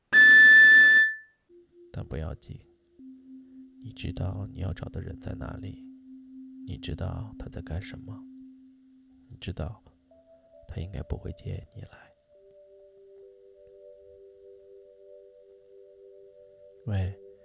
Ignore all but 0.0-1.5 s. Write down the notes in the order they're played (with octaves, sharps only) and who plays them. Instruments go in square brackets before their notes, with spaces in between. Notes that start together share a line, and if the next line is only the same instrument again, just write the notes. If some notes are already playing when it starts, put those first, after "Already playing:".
[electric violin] A6